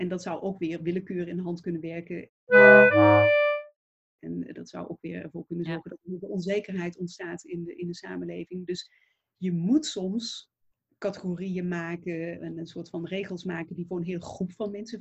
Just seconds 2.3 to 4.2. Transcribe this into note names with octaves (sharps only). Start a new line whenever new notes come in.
C3 G#3 B4
G#2 D5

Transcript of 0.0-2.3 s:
En dat zou ook weer willekeur in de hand kunnen werken.